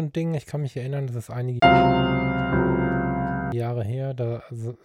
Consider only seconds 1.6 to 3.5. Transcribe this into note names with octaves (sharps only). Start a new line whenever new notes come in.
C#2 C3 F#3 F5
C#2 C3 F#3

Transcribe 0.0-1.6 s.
ein Ding. Ich kann mich erinnern, das ist einige